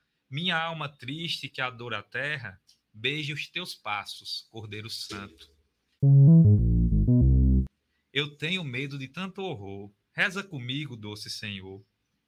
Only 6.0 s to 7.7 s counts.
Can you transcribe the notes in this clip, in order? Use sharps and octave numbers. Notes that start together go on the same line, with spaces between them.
C#3
E3
G#2
A#1
G#1
B2
C2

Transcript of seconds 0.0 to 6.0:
Minha alma triste que adora a terra, beije os teus passos, Cordeiro Santo.